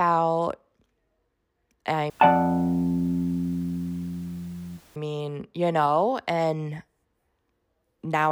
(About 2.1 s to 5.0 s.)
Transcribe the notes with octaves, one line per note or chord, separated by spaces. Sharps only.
F2 D5 F#5 A5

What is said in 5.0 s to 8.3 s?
mean, you know, and now